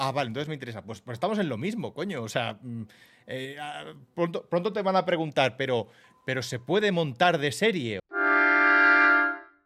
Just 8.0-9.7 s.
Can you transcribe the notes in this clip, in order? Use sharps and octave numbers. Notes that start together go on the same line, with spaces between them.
D4 E4 F4 G4